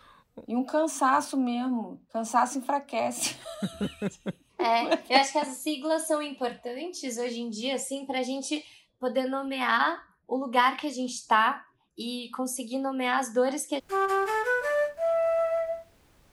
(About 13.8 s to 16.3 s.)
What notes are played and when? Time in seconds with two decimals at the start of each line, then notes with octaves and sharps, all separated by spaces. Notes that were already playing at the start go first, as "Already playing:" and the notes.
13.90 G4
14.09 G4
14.27 A4
14.45 B4
14.63 D5
14.98 E5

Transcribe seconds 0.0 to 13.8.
E um cansaço mesmo. Cansaço enfraquece. É, eu acho que as siglas são importantes hoje em dia, assim, para a gente poder nomear o lugar que a gente está e conseguir nomear as dores que a